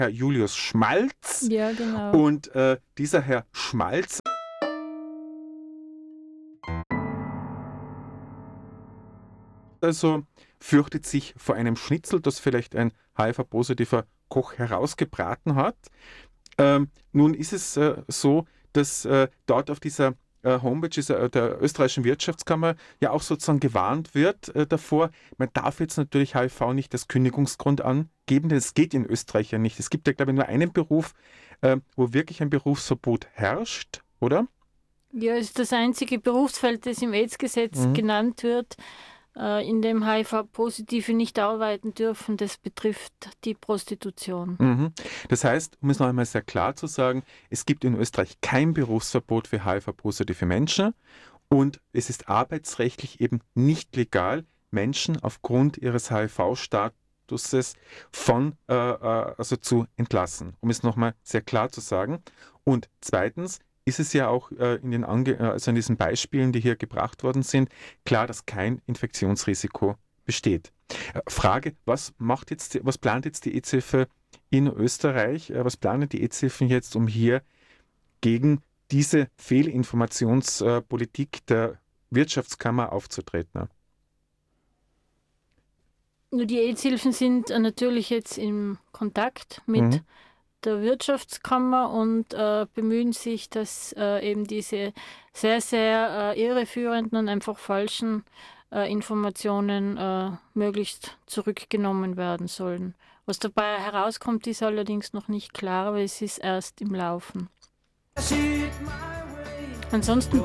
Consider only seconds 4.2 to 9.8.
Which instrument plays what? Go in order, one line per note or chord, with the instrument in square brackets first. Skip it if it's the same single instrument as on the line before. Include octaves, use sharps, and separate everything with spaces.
[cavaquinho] E5
[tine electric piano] D#4 [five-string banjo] D5
[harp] E2 C6
[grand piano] D1 G1 F#2 A3 B5 B6